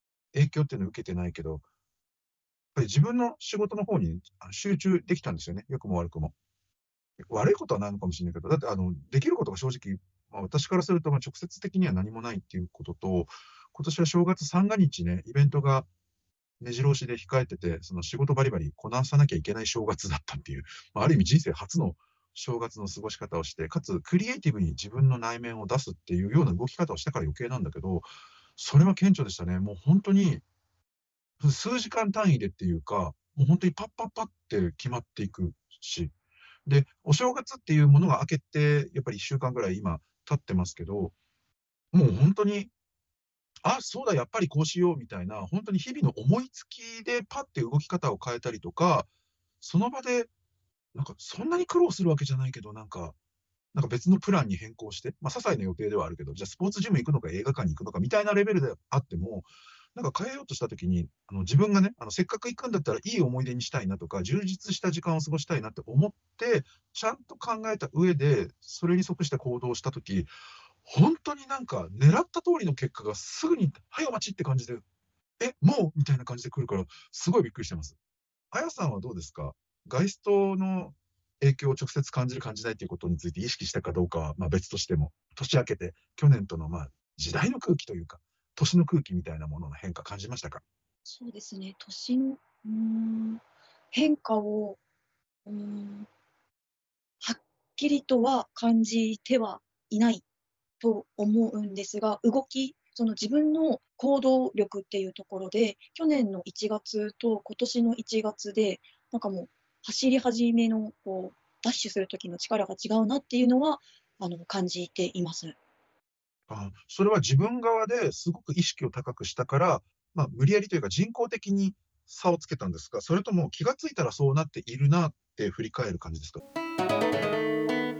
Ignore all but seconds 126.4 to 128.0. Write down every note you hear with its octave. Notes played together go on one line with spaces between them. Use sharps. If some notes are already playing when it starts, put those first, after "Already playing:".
Already playing: C#4
E4
F#3 D#4 F#4
G#3 C#4 E4
A3 B3 D#4
C#3 E3 A3
D#3 G#3
A3
B3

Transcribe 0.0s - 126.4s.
影響っていうのを受けてないけど、やっぱり自分の仕事の方に集中できたんですよね。良くも悪くも。悪いことはないのかもしれないけど、だってあの、できることが正直、まあ、私からするとまあ直接的には何もないっていうことと、今年は正月三が日ね、イベントが目白押しで控えてて、その仕事バリバリこなさなきゃいけない正月だったっていう、まあ、ある意味人生初の正月の過ごし方をして、かつクリエイティブに自分の内面を出すっていうような動き方をしたから余計なんだけど、それは顕著でしたね。もう本当に、数時間単位でっていうか、もう本当にパッパッパって決まっていくし、で、お正月っていうものが明けて、やっぱり一週間ぐらい今経ってますけど、もう本当にあ、そうだ、やっぱりこうしようみたいな、本当に日々の思いつきでパッて動き方を変えたりとか、その場で、なんかそんなに苦労するわけじゃないけど、なんか、なんか別のプランに変更して、まあ、些細な予定ではあるけど、じゃあスポーツジム行くのか映画館に行くのかみたいなレベルであっても、なんか変えようとしたときに、あの自分がね、あのせっかく行くんだったらいい思い出にしたいなとか、充実した時間を過ごしたいなって思って、ちゃんと考えた上で、それに即した行動をしたとき、本当になんか狙った通りの結果がすぐに、はいお待ちって感じで、え、もうみたいな感じで来るから、すごいびっくりしてます。あやさんはどうですか？ガイストの影響を直接感じる感じないということについて意識したかどうかは、まあ別としても、年明けて去年とのまあ時代の空気というか、年の空気みたいなものの変化感じましたか？そうですね、年の、うん、変化を、うん、はっきりとは感じてはいない。と思うんですが、動き、その自分の行動力っていうところで、去年の1月と今年の1月で、なんかもう走り始めのこうダッシュするときの力が違うなっていうのは、あの、感じています。あそれは自分側ですごく意識を高くしたから、まあ、無理やりというか人工的に差をつけたんですかそれとも気がついたらそうなっているなって振り返る感じですか？